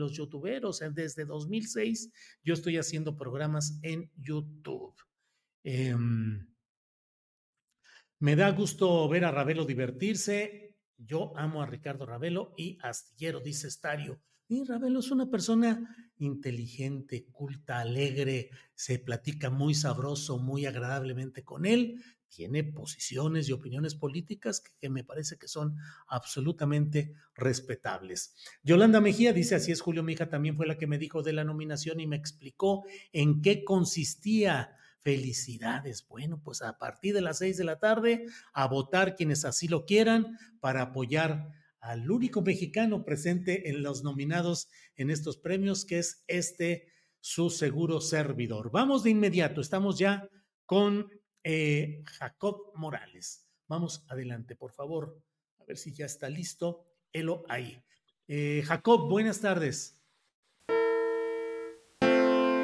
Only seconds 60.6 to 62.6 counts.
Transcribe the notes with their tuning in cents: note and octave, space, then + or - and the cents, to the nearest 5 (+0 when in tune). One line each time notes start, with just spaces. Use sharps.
E4 +0 A#4 -45
A3 +0 C4 +0 F4 +0